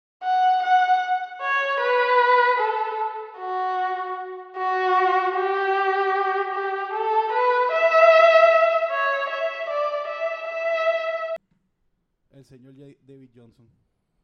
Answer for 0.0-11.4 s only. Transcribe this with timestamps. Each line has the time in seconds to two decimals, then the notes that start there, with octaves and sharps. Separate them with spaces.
0.23 F#5
0.63 F#5
1.42 C#5
1.80 B4
2.60 A4
3.39 F#4
4.57 F#4
5.36 G4
6.54 G4
6.93 A4
7.33 B4
7.72 E5
8.91 C#5
9.30 E5
9.70 D5
10.08 E5
10.48 E5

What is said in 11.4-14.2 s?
el señor J- David Johnson.